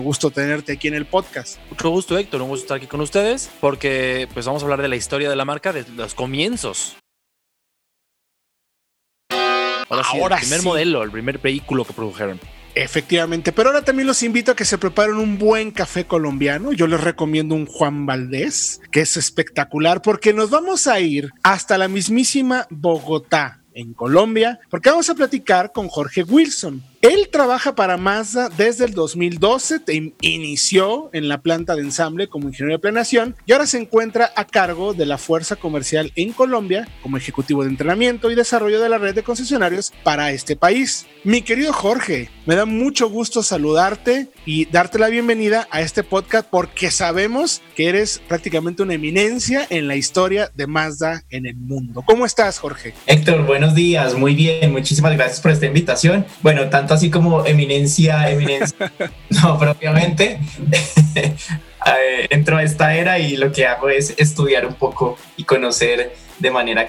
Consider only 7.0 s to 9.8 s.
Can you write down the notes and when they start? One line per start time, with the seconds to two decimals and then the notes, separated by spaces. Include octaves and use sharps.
9.31 B3 F#4 C5 D#5 G5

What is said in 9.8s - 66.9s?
Ahora, sí, el primer modelo, el primer vehículo que produjeron. Efectivamente, pero ahora también los invito a que se preparen un buen café colombiano. Yo les recomiendo un Juan Valdés, que es espectacular, porque nos vamos a ir hasta la mismísima Bogotá, en Colombia, porque vamos a platicar con Jorge Wilson. Él trabaja para Mazda desde el 2012, inició en la planta de ensamble como ingeniero de planeación y ahora se encuentra a cargo de la fuerza comercial en Colombia como ejecutivo de entrenamiento y desarrollo de la red de concesionarios para este país. Mi querido Jorge, me da mucho gusto saludarte y darte la bienvenida a este podcast porque sabemos que eres prácticamente una eminencia en la historia de Mazda en el mundo. ¿Cómo estás, Jorge? Héctor, buenos días, muy bien, muchísimas gracias por esta invitación. Bueno, tanto así como eminencia, eminencia, no propiamente. Eh, entro a esta era y lo que hago es estudiar un poco y conocer de manera